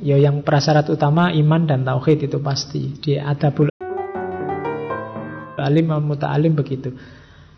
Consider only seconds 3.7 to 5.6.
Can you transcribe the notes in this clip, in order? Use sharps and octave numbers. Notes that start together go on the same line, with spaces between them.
F#4
G3
G4
F#2 F#4
F#4
D3
G4
A2 A#4
A2 C5
D#2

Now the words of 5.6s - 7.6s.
alim muta'alim begitu.